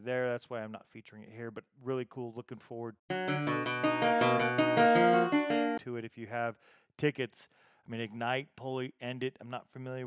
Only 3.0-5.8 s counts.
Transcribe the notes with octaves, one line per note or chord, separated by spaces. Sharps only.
F#3
D3
B2
B2
D#4
A#3
B2
B2
D#4
A#3
F3
F#4
D4
A#3